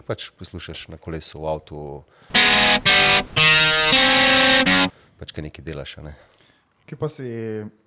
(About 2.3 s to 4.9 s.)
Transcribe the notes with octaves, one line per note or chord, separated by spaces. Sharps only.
G#3 B3
G3 B3
D#3
C4 C#4
F#2